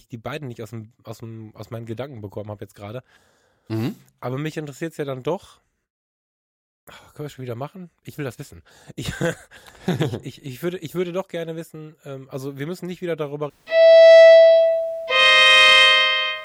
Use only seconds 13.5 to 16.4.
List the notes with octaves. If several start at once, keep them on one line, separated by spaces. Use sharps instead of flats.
E5
C5 D#5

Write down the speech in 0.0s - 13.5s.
ich die beiden nicht aus dem, aus dem, aus meinen Gedanken bekommen habe jetzt gerade. Mhm. Aber mich interessiert es ja dann doch. Ach, können wir schon wieder machen? Ich will das wissen. Ich, ich, ich, würde, ich würde doch gerne wissen, ähm, also wir müssen nicht wieder darüber